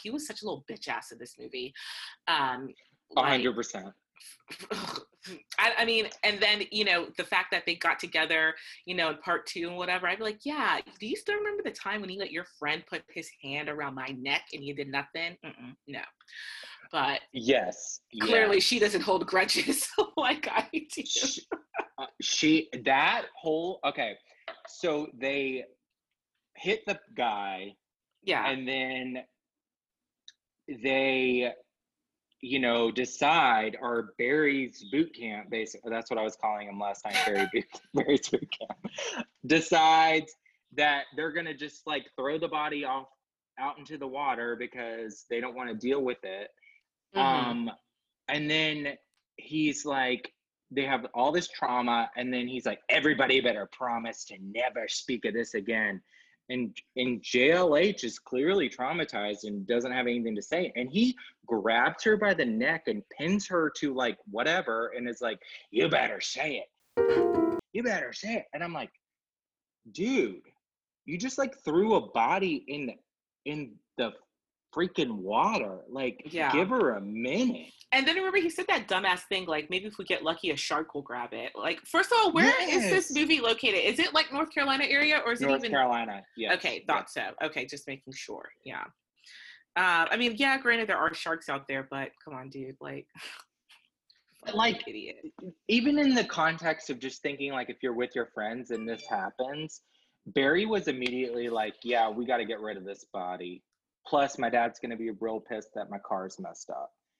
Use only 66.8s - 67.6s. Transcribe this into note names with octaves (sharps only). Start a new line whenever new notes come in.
G4 A#4
A#4
F4 G#4
E4